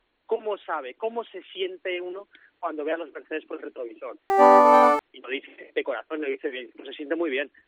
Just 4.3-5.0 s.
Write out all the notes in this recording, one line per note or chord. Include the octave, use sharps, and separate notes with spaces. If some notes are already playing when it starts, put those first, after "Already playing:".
Already playing: G4
B3 D4 D5
A4
G5
F#5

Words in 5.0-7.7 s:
Y lo dice de corazón, lo dice bien, pues se siente muy bien.